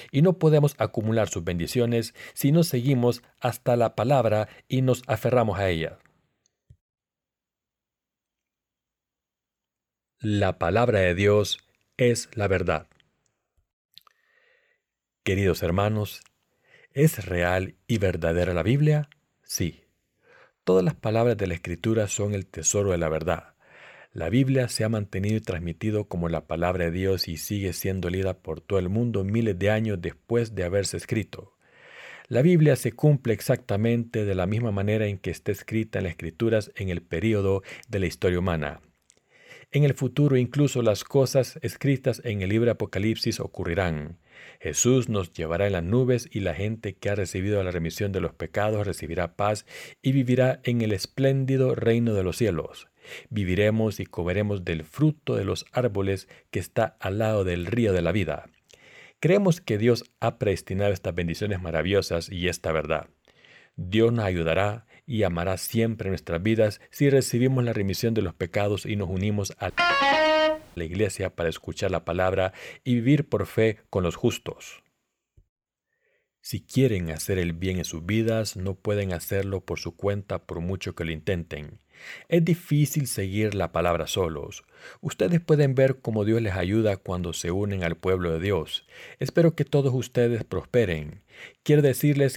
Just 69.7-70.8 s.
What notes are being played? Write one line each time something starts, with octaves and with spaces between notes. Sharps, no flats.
F4
C#5
C#4
D#4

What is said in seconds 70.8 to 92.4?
la iglesia para escuchar la palabra y vivir por fe con los justos. Si quieren hacer el bien en sus vidas, no pueden hacerlo por su cuenta por mucho que lo intenten. Es difícil seguir la palabra solos. Ustedes pueden ver cómo Dios les ayuda cuando se unen al pueblo de Dios. Espero que todos ustedes prosperen. Quiero decirles